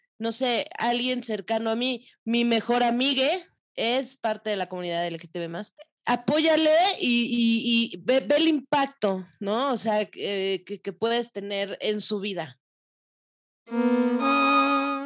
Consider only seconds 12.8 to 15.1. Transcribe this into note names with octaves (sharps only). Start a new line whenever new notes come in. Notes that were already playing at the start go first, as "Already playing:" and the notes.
A#3 B3
C#4 D#6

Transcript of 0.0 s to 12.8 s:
no sé, alguien cercano a mí, mi mejor amigue es parte de la comunidad LGTB más. Apóyale y, ve, el impacto, ¿no? O sea, que, que, puedes tener en su vida.